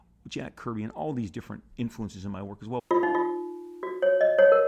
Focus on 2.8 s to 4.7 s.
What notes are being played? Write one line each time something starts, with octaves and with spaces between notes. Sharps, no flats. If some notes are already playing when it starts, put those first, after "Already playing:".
F4
D#4
F4
F#4
C#5
D#5
C#5
A#4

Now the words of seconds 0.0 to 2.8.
Jack Kirby and all these different influences in my work as well.